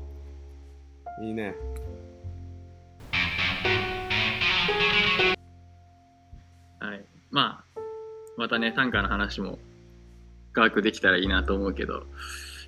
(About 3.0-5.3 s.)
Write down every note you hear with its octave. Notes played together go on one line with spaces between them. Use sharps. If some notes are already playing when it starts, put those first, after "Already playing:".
F2
F#2
G#2 F#4
G#2
A2
F3
F#3
F3
G#4
F#3
G#3
F#3
F#3 F#4